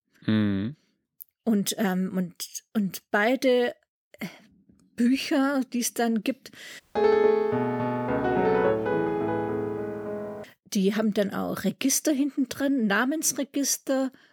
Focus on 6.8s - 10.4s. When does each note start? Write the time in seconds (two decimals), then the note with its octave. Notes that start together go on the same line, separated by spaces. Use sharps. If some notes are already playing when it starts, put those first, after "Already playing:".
6.95 A3 G#4
7.04 A4
7.12 G#4
7.24 A3
7.52 B2
7.80 B2
8.08 C#2
8.24 F#4
8.35 F#3 G#4
8.45 A4
8.54 B4
8.64 A2 A4 C#5
8.86 G#4 B4
8.92 E3
9.06 G#4
9.21 A2
9.28 G#4 B4
9.49 A2 G#4
9.77 G#3
10.06 G#3